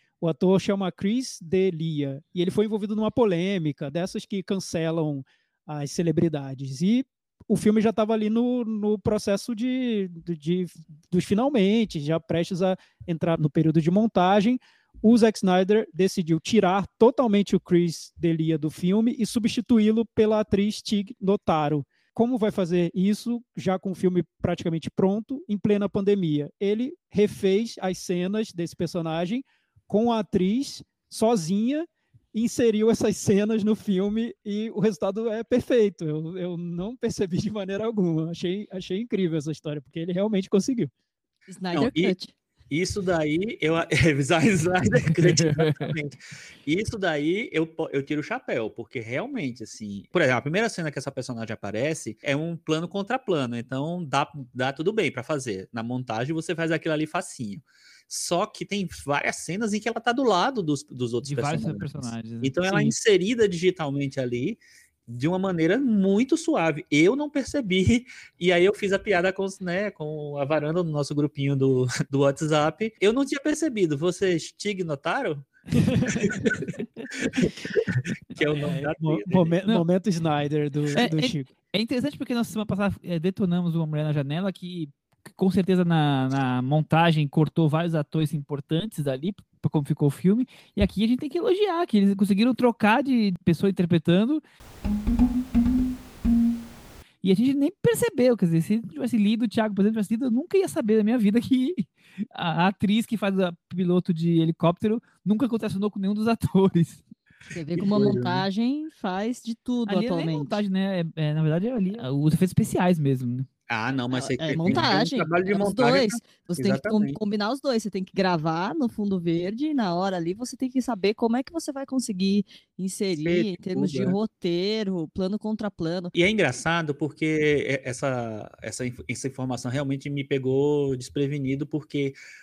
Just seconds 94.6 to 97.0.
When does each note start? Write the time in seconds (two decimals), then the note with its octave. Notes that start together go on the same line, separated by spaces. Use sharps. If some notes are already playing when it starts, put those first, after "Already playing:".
94.84 G#3
95.07 A#3
95.19 B3
95.54 A#3
95.65 B3
95.78 B3
96.25 A#3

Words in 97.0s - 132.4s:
e a gente nem percebeu. Quer dizer, se tivesse lido o Thiago, por exemplo, tivesse lido, eu nunca ia saber da minha vida que a, a atriz que faz o piloto de helicóptero nunca contracionou com nenhum dos atores. Você vê que uma né? montagem faz de tudo ali atualmente. É montagem, né? É, é, na verdade, é ali os efeitos especiais mesmo. Né? Ah, não, mas você é, montagem. Um trabalho de é montagem. Dois. Você Exatamente. tem que combinar os dois. Você tem que gravar no fundo verde e na hora ali você tem que saber como é que você vai conseguir inserir Sei, em termos tudo, de é. roteiro, plano contra plano. E é engraçado porque essa, essa, essa informação realmente me pegou desprevenido, porque